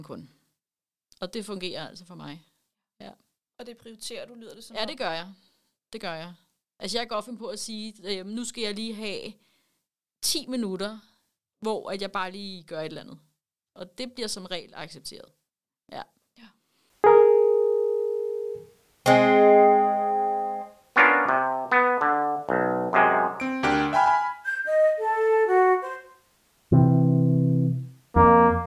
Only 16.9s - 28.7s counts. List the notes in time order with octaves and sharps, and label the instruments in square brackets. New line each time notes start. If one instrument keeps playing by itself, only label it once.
[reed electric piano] G#4 A#4
[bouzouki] G#3 C4
[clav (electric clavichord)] B3 C#4 D4 F4 A#4
C3
B3
D3
B1
F#2 C3 G#3
[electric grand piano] C4 D7
D2 D4 G4 A#4 F#6 D7
E5 G5 G#5 B5 F6
G#5 B5
[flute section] G6
D#5
A4
F#4
C5
[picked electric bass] C3 E3
[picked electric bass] F2 [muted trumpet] A#3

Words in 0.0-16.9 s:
kun. Og det fungerer altså for mig. Ja. Og det prioriterer du, lyder det som Ja, det gør jeg. Det gør jeg. Altså jeg går godt finde på at sige, øh, nu skal jeg lige have 10 minutter, hvor at jeg bare lige gør et eller andet. Og det bliver som regel accepteret. Ja. ja.